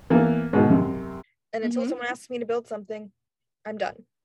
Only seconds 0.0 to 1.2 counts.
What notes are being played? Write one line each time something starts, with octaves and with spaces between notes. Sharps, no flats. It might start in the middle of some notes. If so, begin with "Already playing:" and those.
E3 A#3 B3
G#2 B2 D#3
F#2 C3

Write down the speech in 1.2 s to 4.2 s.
and until mm-hmm. someone asks me to build something, I'm done